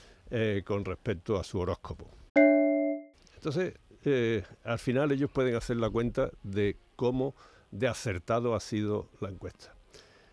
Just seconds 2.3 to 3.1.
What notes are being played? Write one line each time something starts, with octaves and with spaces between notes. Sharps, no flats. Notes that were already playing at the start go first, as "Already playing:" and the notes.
D4 C#5 E5 C7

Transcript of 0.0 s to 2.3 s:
eh, con respecto a su horóscopo.